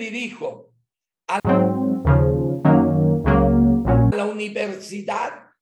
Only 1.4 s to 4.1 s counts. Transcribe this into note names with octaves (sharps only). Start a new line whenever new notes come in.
G#2 F#3 C4
D#2 C#3 F3
F#2 D#3 F#3 A#3 C#4
C#2 C#3 F#3 A#3
A#1 A#2 F#3 C#4